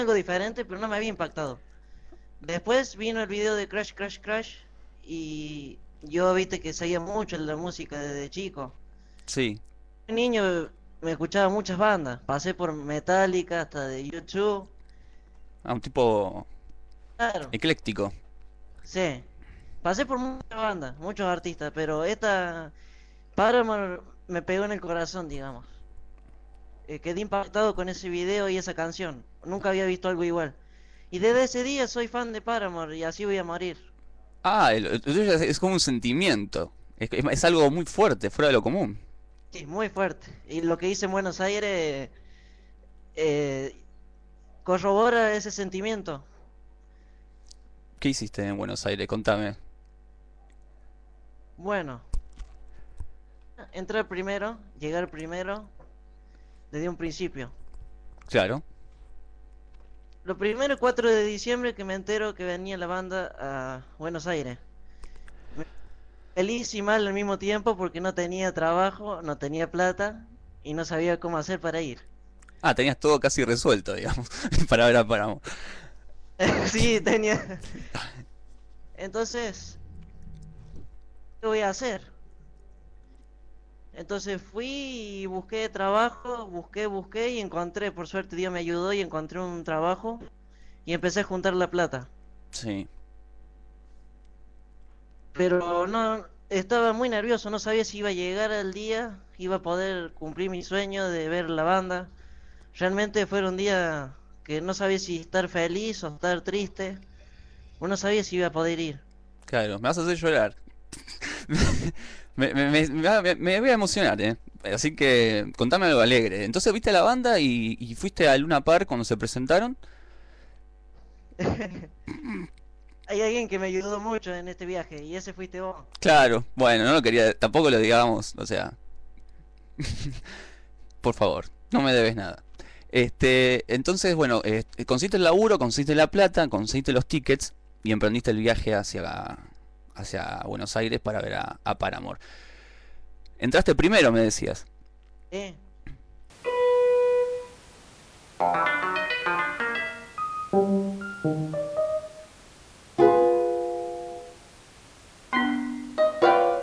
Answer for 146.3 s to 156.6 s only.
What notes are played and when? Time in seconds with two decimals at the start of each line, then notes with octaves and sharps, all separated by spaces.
146.46 B4
148.40 F2
148.54 E3
148.66 D4
148.83 F#3
148.96 D#5
149.10 B4
149.26 F3
149.39 D4
149.60 A#3
149.75 E5
150.18 D#6
150.53 G3
151.01 F6
151.24 D#3
151.54 D5
151.77 D#5
152.98 F4 G#4 B4
155.33 B3 D4 C6
155.98 D#5
156.22 F4 B4 C#5 D5 F5 G5